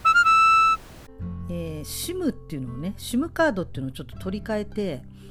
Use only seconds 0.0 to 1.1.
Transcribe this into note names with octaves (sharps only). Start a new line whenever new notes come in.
E6
F6
E6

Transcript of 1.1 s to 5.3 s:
えー SIM っていうのをね SIM カードっていうのをちょっと取り替えて